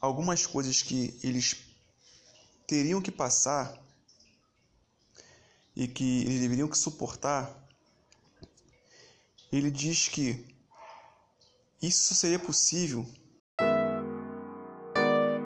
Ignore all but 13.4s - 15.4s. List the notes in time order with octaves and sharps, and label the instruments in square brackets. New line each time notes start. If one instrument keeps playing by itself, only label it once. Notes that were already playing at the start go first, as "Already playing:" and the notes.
[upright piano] F#2 D#3 G#3 B3 [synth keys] E5
[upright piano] D#3 G#3 B3 D#4 F#4 [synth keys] D5